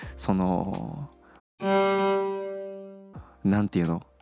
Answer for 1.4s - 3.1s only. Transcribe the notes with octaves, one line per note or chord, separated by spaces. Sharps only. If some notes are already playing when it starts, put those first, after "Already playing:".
G3